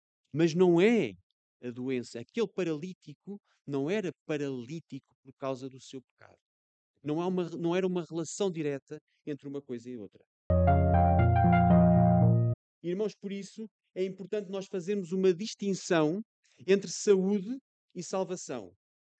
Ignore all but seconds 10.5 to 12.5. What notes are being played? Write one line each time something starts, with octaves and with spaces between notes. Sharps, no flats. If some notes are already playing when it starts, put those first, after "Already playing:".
Already playing: F2 F3 C#5 D#5
C#3 F5
F2 G5
A#2 F5
G5
F3
F5
F3 D#5
A#2
A#2